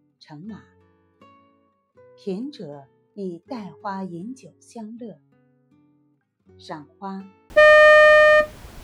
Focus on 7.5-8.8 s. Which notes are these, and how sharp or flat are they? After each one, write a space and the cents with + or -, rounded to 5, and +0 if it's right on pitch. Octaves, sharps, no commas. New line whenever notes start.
D#5 -40